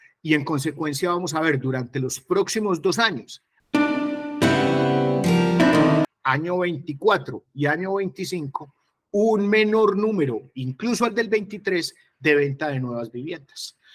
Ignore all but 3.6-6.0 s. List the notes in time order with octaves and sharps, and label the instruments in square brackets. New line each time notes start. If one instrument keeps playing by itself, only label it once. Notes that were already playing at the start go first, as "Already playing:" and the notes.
[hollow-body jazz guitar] D4
[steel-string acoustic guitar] C#3 B3 C4 [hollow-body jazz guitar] G3 E4 F#5
[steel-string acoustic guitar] F3 G3 A#4
[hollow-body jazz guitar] C4 D4 E4
[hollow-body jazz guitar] D3 D#3 [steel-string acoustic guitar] B3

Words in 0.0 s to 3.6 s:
y en consecuencia vamos a ver durante los próximos dos años,